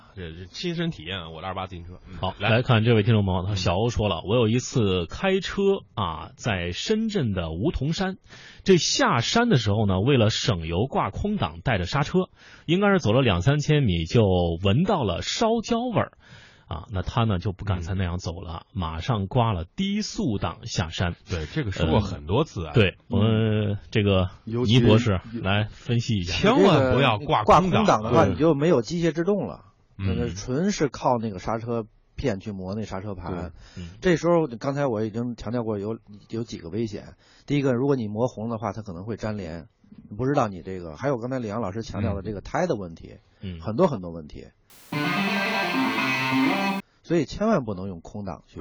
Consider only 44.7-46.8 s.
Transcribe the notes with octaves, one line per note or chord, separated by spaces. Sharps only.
D3
F3
G3
A3
G3
A3
G3
F3
C3
A2
C3
C3
G3